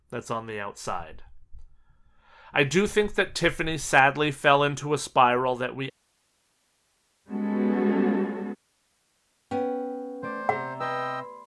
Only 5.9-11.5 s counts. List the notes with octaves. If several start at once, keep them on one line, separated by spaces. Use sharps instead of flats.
G3 G#3 B3 C#4 F#4 A4
B3 C#4 G5
A3 C5 D5
C3 F#5 A#5 E6
B4 D#5 G5 C6 E6 G#6